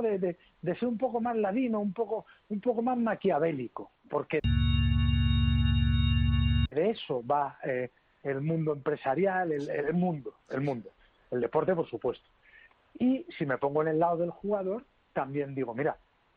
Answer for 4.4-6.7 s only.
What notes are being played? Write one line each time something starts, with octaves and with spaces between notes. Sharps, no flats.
C#2 F#2 A2 C#3 A#3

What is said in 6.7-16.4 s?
de eso va eh, el mundo empresarial, el, el mundo, el mundo, el deporte, por supuesto. Y si me pongo en el lado del jugador, también digo, mira,